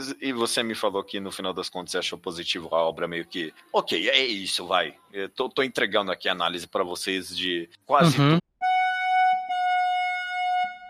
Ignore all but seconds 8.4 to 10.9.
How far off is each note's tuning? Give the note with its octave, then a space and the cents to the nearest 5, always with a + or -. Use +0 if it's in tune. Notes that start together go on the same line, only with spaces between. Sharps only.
F#5 +5
F#5 -30